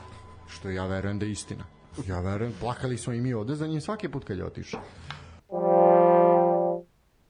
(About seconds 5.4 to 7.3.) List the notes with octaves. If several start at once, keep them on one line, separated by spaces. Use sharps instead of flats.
F3 G3